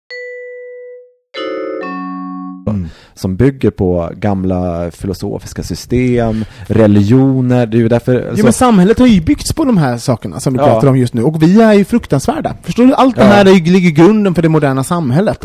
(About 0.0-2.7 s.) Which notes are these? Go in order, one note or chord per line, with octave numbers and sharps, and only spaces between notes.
B4
D#4 E4 F#4 A4 C5 C#5
F#3 C#4